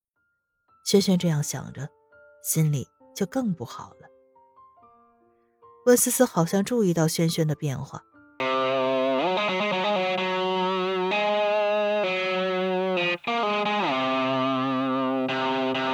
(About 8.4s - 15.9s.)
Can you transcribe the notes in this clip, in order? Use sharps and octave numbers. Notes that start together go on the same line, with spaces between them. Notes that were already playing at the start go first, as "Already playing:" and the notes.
Already playing: C3
F#3
G#3
F#3
G#3
F#3
G#3
F#3
F#3
G#3
F#3
F3
A#3
G#3
G#3
C3
C3
C3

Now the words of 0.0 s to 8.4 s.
轩轩这样想着，心里就更不好了。温思思好像注意到轩轩的变化，